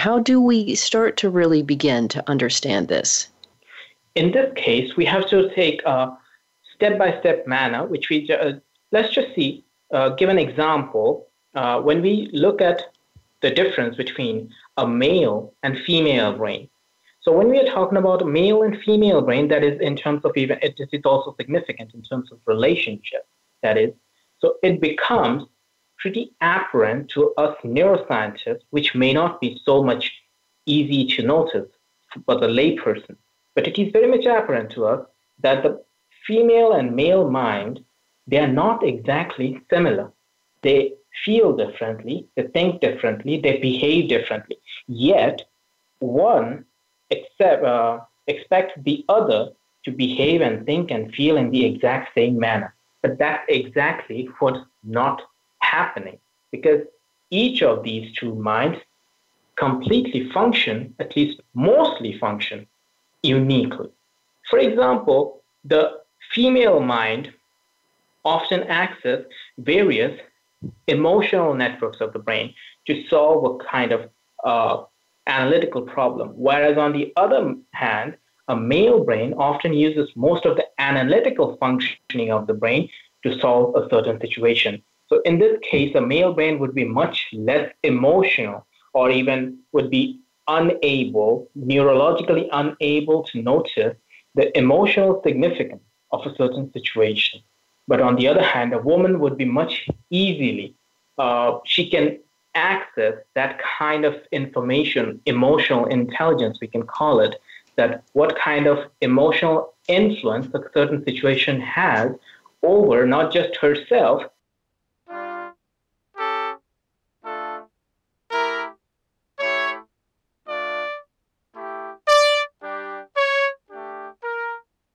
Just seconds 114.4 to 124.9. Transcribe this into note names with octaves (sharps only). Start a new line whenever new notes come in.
G3 D4 F4
C#4 G4 A4
A3 D4 F4 A4
A3 E4 G4 A#4
A3 E4 G4 C#5
A3 D4 F4 D5
A3 E4 G4
D5
G3 D4 G4
C#5
A3 D4 G4
A#4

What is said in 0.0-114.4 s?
How do we start to really begin to understand this? In this case, we have to take a step by step manner, which we uh, let's just see, uh, give an example. Uh, when we look at the difference between a male and female brain. So when we are talking about male and female brain, that is in terms of even it is also significant in terms of relationship. That is, so it becomes pretty apparent to us neuroscientists, which may not be so much easy to notice for the layperson, but it is very much apparent to us that the female and male mind they are not exactly similar. They feel differently, they think differently, they behave differently. Yet, one accept, uh, expect the other to behave and think and feel in the exact same manner. But that's exactly what's not happening because each of these two minds completely function, at least mostly function, uniquely. For example, the female mind often access various emotional networks of the brain to solve a kind of uh, analytical problem. Whereas on the other hand, a male brain often uses most of the analytical functioning of the brain to solve a certain situation. So in this case, a male brain would be much less emotional or even would be unable, neurologically unable to notice the emotional significance of a certain situation. But on the other hand, a woman would be much easily, uh, she can access that kind of information, emotional intelligence, we can call it, that what kind of emotional influence a certain situation has over not just herself,